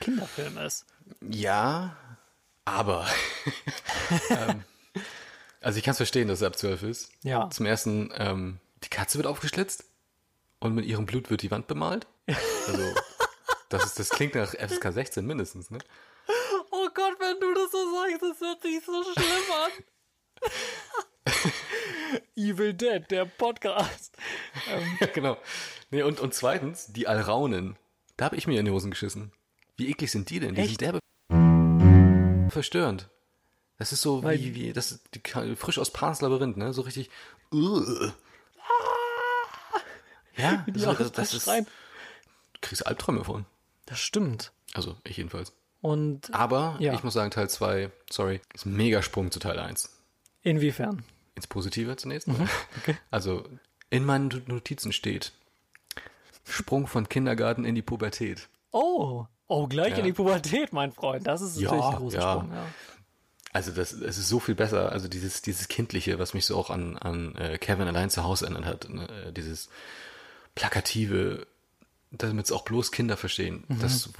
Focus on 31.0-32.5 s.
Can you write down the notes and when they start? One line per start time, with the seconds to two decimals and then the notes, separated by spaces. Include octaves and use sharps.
31.31 E2
31.80 F#2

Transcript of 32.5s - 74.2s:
verstörend. Das ist so Weil- wie, wie, das ist die, frisch aus Pans Labyrinth, ne? So richtig. Uh. Ja, Die so, auch das, das ist. schreien. Du kriegst Albträume von. Das stimmt. Also, ich jedenfalls. Und Aber Ja. ich muss sagen, Teil 2, sorry, ist ein Megasprung zu Teil 1. inwiefern? Ins Positive zunächst. Mhm. okay. Also, in meinen Notizen steht Sprung von Kindergarten in die Pubertät. Oh, oh, gleich Ja. in die Pubertät, mein Freund. Das ist Ja, natürlich ein großer ja. Sprung. Ja. Also das, es ist so viel besser. Also dieses, dieses Kindliche, was mich so auch an, an äh, Kevin allein zu Hause erinnert hat. Ne? Äh, Dieses plakative, damit es auch bloß Kinder verstehen. Das